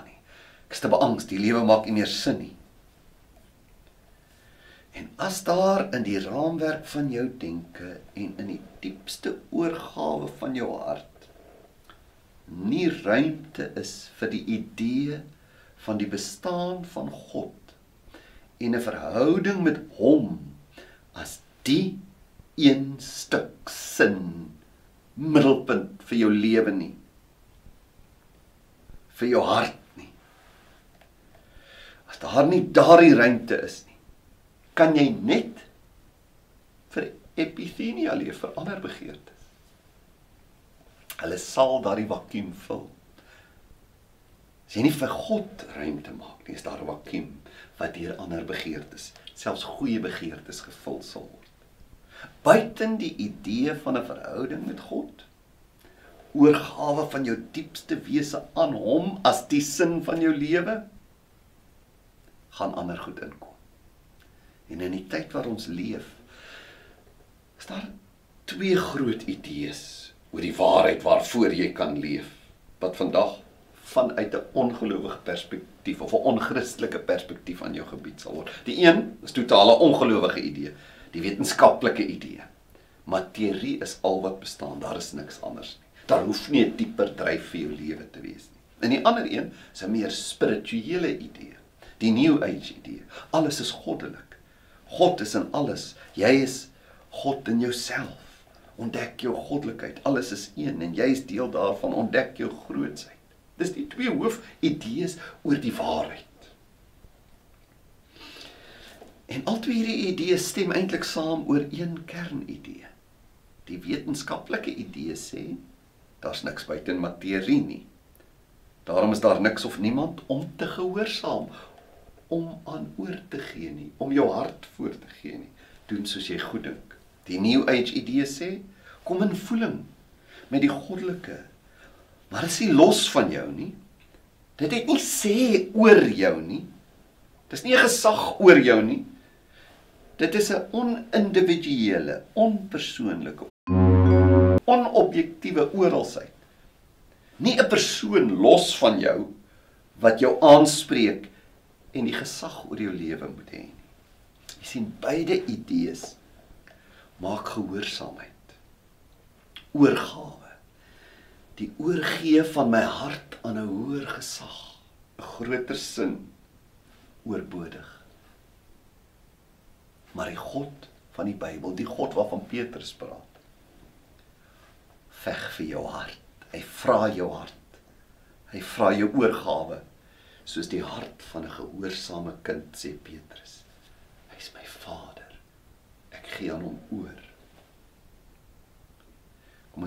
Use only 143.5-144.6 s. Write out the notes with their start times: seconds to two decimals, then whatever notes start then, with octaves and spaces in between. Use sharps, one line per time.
143.67 F#2 C4
144.06 F#4 C#5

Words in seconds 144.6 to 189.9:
onobjektiewe oralsheid. Nie 'n persoon los van jou wat jou aanspreek en die gesag oor jou lewe moet hê nie. Jy sien beide idees maak gehoorsaamheid oorgawe die oorgee van my hart aan 'n hoër gesag, 'n groter sin oorbodig. Maar die God van die Bybel, die God waarvan Petrus praat, veg vir jou hart. Hy vra jou hart. Hy vra jou oorgawe soos die hart van 'n gehoorsame kind sê Petrus. Hy's my Vader. Gee aan hom oor. Kom